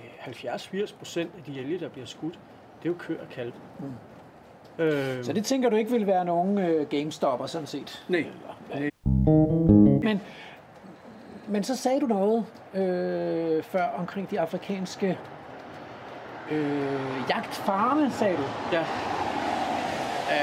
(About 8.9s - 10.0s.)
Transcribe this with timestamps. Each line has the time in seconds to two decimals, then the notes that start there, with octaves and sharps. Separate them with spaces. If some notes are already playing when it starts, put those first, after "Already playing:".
9.06 C2
9.27 D#3
9.50 E3
9.69 G#2
9.86 C#3